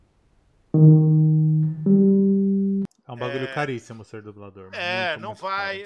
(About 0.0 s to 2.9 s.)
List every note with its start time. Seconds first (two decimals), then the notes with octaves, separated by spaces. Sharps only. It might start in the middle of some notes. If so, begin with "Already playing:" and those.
0.74 D#3
1.86 G3